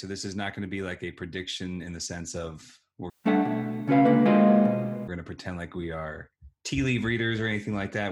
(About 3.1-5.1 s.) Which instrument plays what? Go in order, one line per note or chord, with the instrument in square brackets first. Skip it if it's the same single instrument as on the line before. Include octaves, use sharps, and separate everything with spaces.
[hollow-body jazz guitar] G3 A3 D4 A4 E5 F#5
B2
C#3 C#4 F#4 B4 F5
C#2 D3 A#3 B4
G#3 A#3 C4 F4 F#4 D#5
B2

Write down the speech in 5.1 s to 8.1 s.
going to pretend like we are tea leaf readers or anything like that.